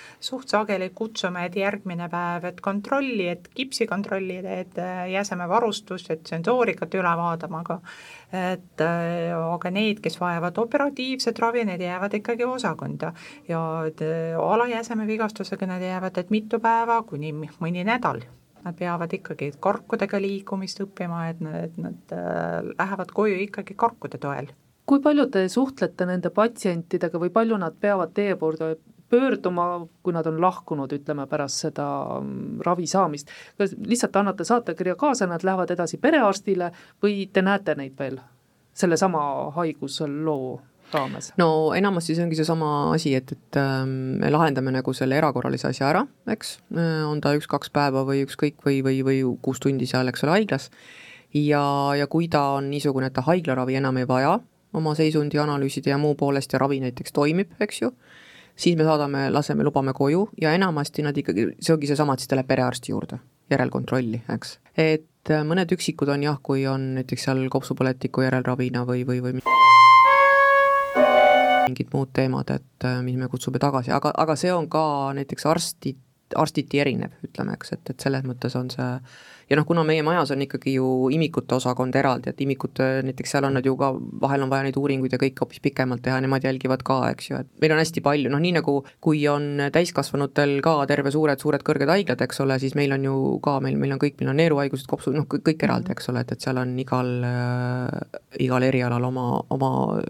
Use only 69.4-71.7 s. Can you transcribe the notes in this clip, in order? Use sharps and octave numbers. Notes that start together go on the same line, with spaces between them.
A#5 C6
C#5
C4 D5 D#5 F#5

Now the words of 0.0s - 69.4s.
suht sageli kutsume, et järgmine päev, et kontrolli, et kipsi kontrolli, et jäsemevarustust, et sensoorikat üle vaatama, aga et aga need, kes vajavad operatiivset ravi, need jäävad ikkagi osakonda. Ja alajäseme vigastusega need jäävad, et mitu päeva kuni mõni nädal nad peavad ikkagi karkudega liikumist õppima, et nad, et nad äh, lähevad koju ikkagi karkude toel. kui palju te suhtlete nende patsientidega või palju nad peavad teie poole pöörduma, kui nad on lahkunud, ütleme pärast seda mm, ravi saamist, kas lihtsalt annate saatekirja kaasa, nad lähevad edasi perearstile või te näete neid veel sellesama haigusloo raames? no enamasti see ongi seesama asi, et, et ähm, me lahendame nagu selle erakorralise asja ära, eks, äh, on ta üks-kaks päeva või ükskõik või, või, või kuus tundi seal, eks ole, haiglas, ja, ja kui ta on niisugune, et ta haiglaravi enam ei vaja oma seisundi analüüside ja muu poolest ja ravi näiteks toimib, eks ju, siis me saadame, laseme, lubame koju ja enamasti nad ikkagi, see ongi seesama, et siis ta läheb perearsti juurde, järelkontrolli, eks. et äh, mõned üksikud on jah, kui on näiteks seal kopsupõletiku järelravina või, või, või